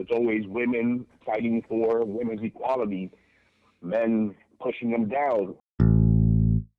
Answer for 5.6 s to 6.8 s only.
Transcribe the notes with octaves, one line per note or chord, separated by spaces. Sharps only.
A1